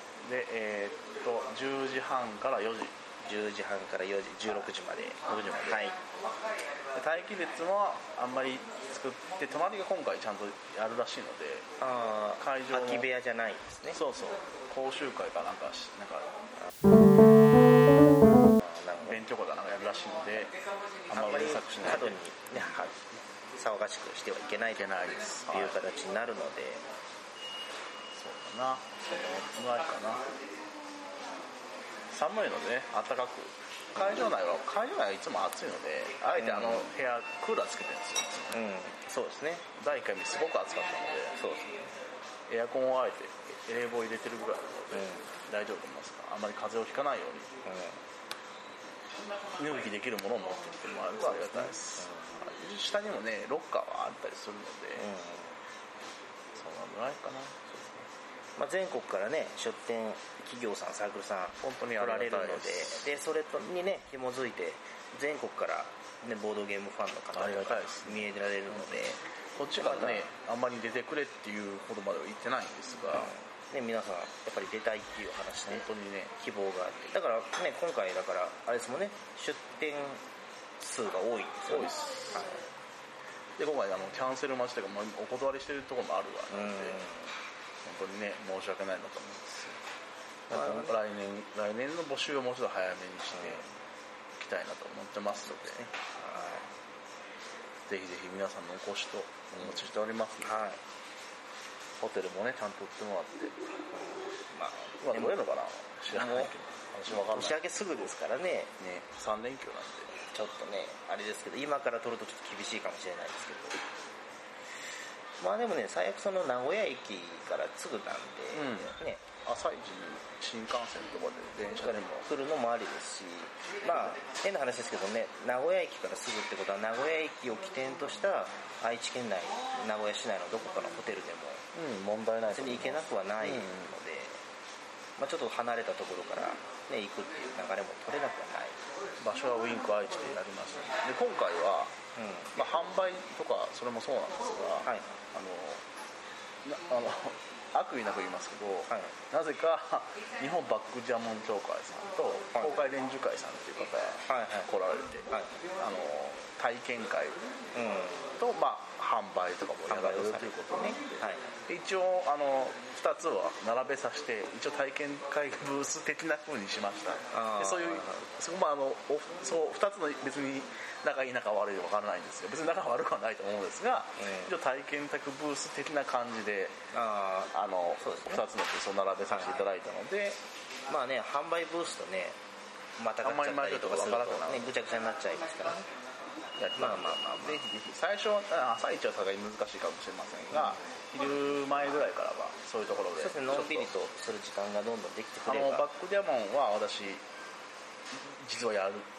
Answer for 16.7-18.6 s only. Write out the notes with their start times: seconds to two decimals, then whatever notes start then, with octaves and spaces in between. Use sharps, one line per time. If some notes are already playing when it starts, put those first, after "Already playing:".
16.84 D3 G3
16.92 A3
17.01 G3
17.18 A3
17.53 B3
17.87 C#4
17.98 D4
18.06 C#4
18.22 C#3 A3
18.32 B3
18.44 A3